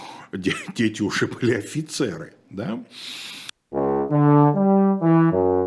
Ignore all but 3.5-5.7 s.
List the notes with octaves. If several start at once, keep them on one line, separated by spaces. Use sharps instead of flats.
C#2
D3
G3
E3
F#2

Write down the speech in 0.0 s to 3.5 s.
дети уже были офицеры, да,